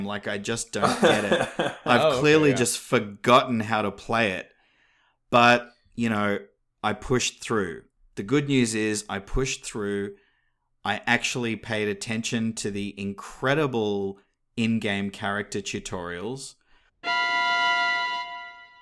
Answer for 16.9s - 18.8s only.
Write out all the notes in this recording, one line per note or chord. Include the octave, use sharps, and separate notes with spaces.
F5 B5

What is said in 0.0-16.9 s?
Like, I just don't get it. I've Oh, okay, clearly yeah. just forgotten how to play it. But, you know, I pushed through. The good news is I pushed through. I actually paid attention to the incredible in game character tutorials.